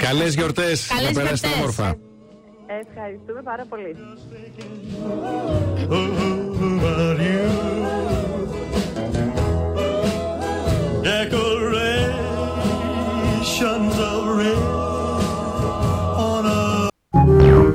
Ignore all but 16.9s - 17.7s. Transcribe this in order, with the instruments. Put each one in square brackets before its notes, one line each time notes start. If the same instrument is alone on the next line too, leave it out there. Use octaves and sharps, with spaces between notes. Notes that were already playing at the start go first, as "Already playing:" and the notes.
[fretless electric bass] D#2 C#3 F3 [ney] G#5
[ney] G4
[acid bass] C#2
[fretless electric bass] A1 G2 D#3